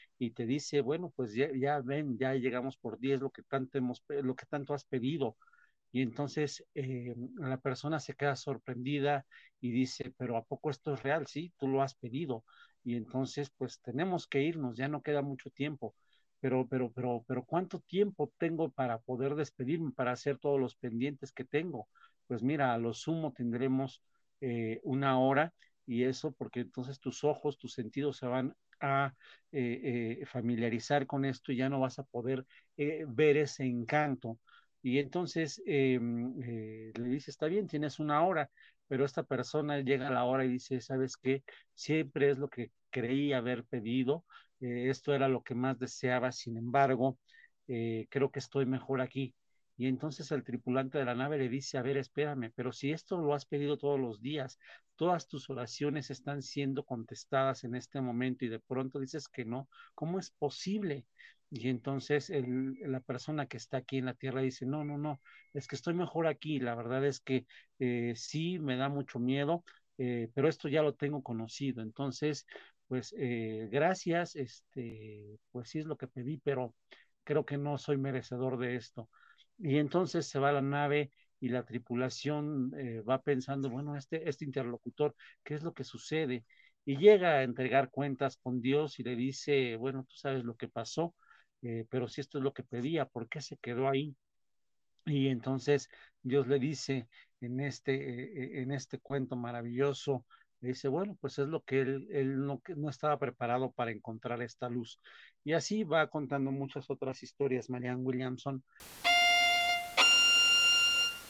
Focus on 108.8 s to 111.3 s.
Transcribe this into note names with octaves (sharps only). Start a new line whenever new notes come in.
F5
F6